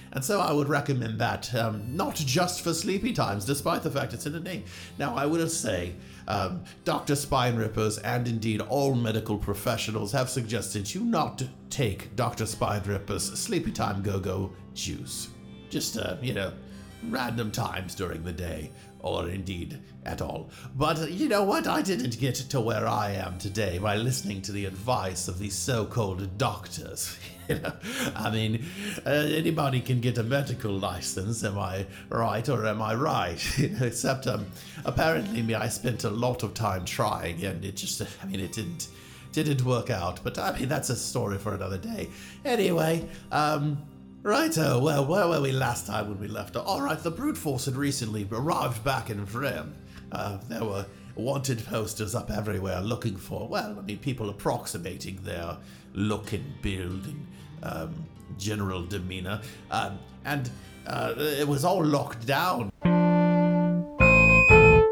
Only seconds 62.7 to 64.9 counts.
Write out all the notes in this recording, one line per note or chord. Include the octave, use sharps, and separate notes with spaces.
F3 D4
A1 C5 D#7
D#1 A1 D2 A4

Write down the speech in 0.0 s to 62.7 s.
And so I would recommend that, um, not just for sleepy times, despite the fact it's in the name. Now, I will say, um, Dr. Spine Rippers and indeed all medical professionals have suggested you not take Dr. Spine Ripper's Sleepy Time Go Go juice. Just, uh, you know, random times during the day, or indeed at all. But you know what? I didn't get to where I am today by listening to the advice of these so called doctors. I mean, uh, anybody can get a medical license, am I right or am I right? Except, um, apparently, me, I spent a lot of time trying, and it just, I mean, it didn't didn't work out. But I mean, that's a story for another day. Anyway, um, Righto, well, where were we last time when we left? Alright, the brute force had recently arrived back in Vrem. Uh, there were wanted posters up everywhere looking for, well, I mean, people approximating their look and build and um, general demeanor. Um, and uh, it was all locked down.